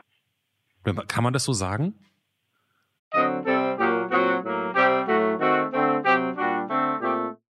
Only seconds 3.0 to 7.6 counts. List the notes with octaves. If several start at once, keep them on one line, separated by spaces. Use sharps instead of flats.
D3 F#3 C4 D#5
C3 G3 C4 A4
A#2 F#3 A#3 G4
A#2 F#3 C4 F#4
A2 F#3 A#3
C3 G3 C4 G4
A2 F#3 A3 F#4
D#3 A3 C4 F#4
D3 A3 C4
C3 F#3 C4 G4
A#2 G3 D4 F#4
D3 A3 C4
A#2 A3 C4 G4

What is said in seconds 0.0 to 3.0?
Kann man das so sagen?